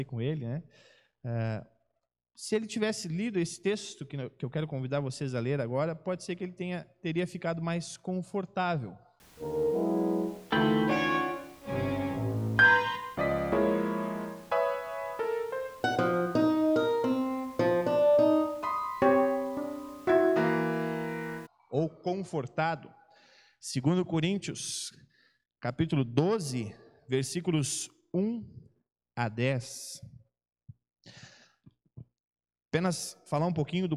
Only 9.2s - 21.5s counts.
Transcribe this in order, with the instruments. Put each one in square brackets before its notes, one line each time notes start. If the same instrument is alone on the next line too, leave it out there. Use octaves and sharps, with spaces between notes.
[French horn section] D#2 D3 A#4
F#3 G#3 B3 E4
[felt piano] D2 D#3 E3 [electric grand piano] A3 F4 [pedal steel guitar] A4 G5 B5
[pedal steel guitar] C#4 F4 [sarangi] C#5 [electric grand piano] D5 F#5 D7
[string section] G1 C3 C#4
A1
[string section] B4 A#5 C6 [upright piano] G6
[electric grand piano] C#2 F3 D5 D#5 D#6 B6
F3 G#3 A#3 E4 G#4 C#5
B4 C#5 E5 G#5 B5 D#6
A4 A#4
C5
[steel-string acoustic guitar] F#5
F3
D#4
A#4
C4
F3
D4
D#4
[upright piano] B5 C6 D#6
[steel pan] C4 G4 C#5
D4
[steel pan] E4 F#4 [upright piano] E5 G#6
[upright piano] E3 A#3